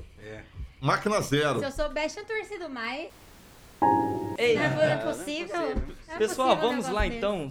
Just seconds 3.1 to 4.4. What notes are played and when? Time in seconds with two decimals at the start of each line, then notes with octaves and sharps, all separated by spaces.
3.82 G#5 A#5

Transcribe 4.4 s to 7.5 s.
Ei, não, é, possível. Não é possível. Não é Pessoal, possível vamos lá desse. então.